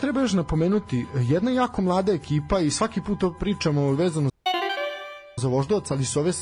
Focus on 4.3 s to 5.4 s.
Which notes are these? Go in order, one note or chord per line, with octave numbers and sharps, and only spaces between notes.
F#5
F4
G4
G5
D5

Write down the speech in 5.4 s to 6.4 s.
za Voždovac ali su ove,